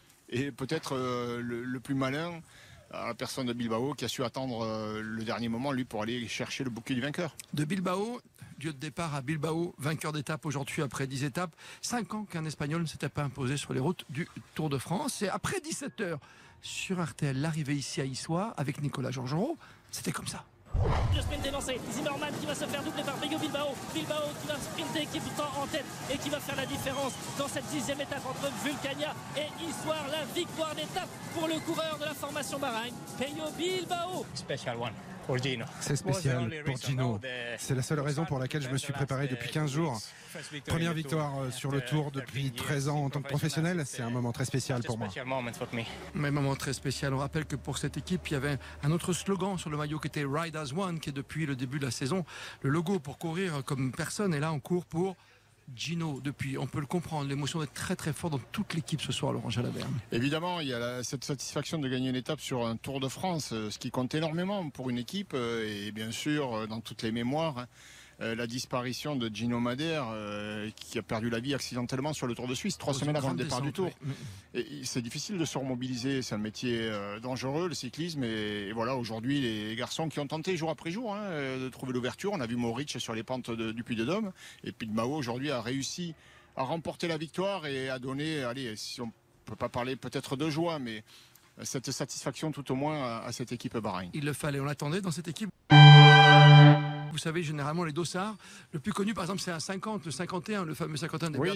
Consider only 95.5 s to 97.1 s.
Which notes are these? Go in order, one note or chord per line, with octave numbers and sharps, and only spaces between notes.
D3 G5 B5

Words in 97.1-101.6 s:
Vous savez, généralement les dossards, le plus connu par exemple c'est un 50, le 51, le fameux 51 de oui.